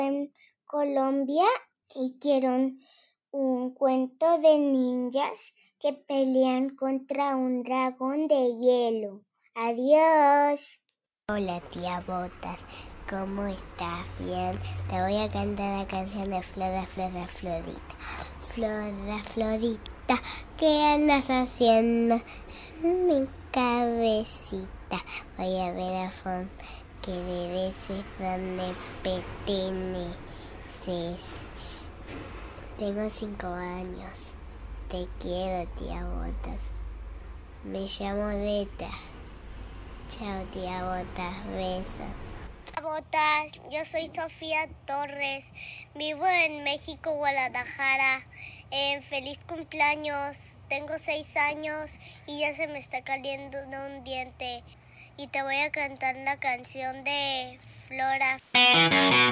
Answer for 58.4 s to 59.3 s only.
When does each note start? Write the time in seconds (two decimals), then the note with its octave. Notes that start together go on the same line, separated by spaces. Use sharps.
58.55 B3
58.74 E3
58.91 F#2
59.11 B2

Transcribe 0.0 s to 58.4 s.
en Colombia y quiero un, un cuento de ninjas que pelean contra un dragón de hielo. Adiós. Hola tía Botas, ¿cómo estás? Bien, te voy a cantar la canción de Flora, Flora, Florita. Flora, Florita, ¿qué andas haciendo? En mi cabecita voy a ver a fondo que de ese donde perteneces. Tengo cinco años. Te quiero, tía Botas. Me llamo Deta. Chao, tía Botas. Besos. Botas, yo soy Sofía Torres, vivo en México, Guadalajara. Eh, feliz cumpleaños, tengo seis años y ya se me está cayendo un diente. Y te voy a cantar la canción de Flora,